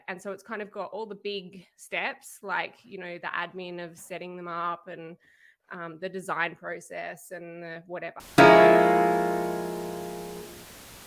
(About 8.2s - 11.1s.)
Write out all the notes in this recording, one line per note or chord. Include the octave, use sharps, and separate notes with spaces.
F3 G#3 A#3 C#4 E4